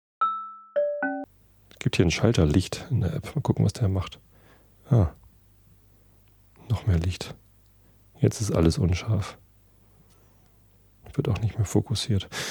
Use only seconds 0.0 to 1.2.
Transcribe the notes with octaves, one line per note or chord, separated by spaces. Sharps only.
E6
D5
C#4